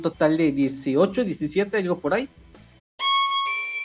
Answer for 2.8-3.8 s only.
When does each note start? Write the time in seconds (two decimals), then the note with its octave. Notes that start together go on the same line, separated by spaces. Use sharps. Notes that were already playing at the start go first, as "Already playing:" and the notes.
3.00 C#6
3.46 D7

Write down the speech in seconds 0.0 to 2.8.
total de 18, 17, algo por ahí